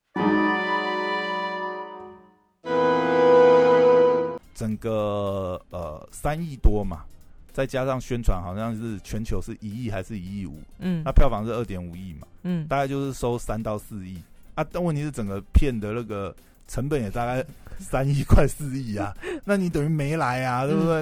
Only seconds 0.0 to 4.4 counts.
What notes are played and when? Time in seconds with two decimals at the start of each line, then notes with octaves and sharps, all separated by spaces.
0.16 F#3 G#3 D#4 D5 B5
2.65 F2 A#2 E3 B3 B4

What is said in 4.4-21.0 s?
整个呃三亿多嘛，再加上宣传，好像是全球是一亿还是一亿五？嗯那票房是二点五亿嘛，嗯，大概就是收三到四亿啊。但问题是整个片的那个成本也大概三亿快四亿啊， 那你等于没来啊，对不对？